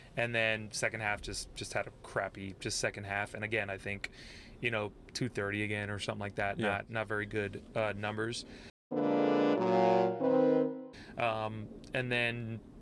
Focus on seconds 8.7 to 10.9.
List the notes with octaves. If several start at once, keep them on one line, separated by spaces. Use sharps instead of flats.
F2 D3 G#3 A#3 D4 B4
A#2 F#3
D#3 C4 B4